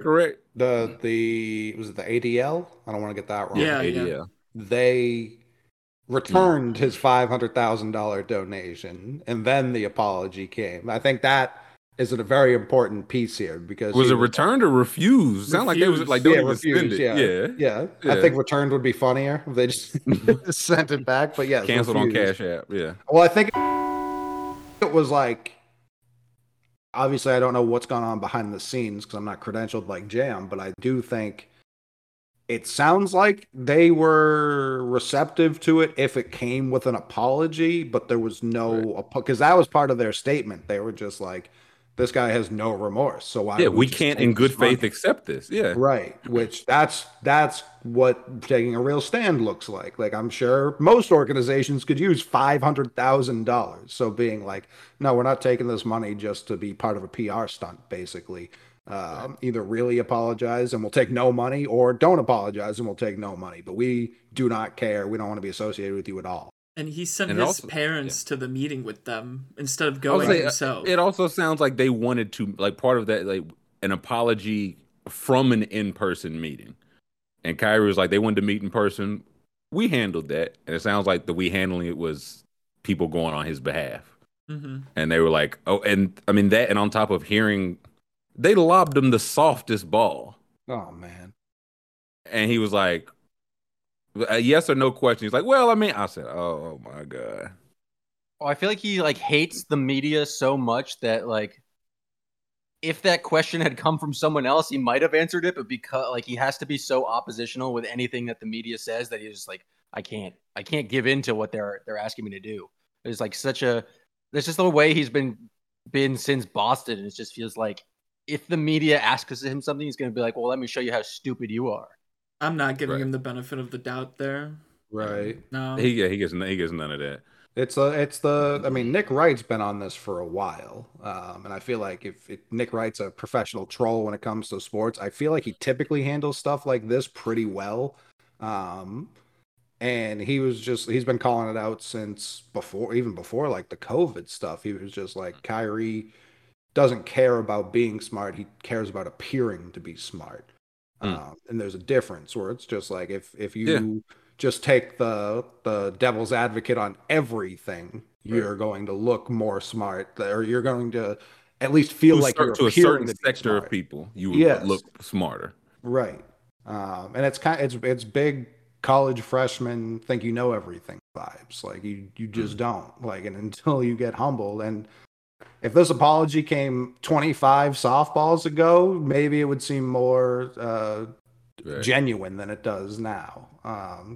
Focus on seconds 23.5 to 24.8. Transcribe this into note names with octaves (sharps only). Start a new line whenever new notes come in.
D4 F#4 F#5 B5